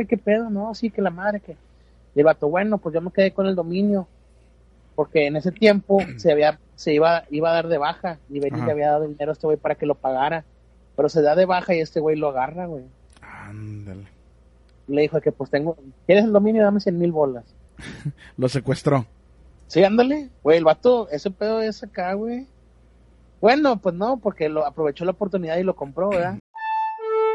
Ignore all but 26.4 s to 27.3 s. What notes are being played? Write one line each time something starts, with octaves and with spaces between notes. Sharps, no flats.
A5
A4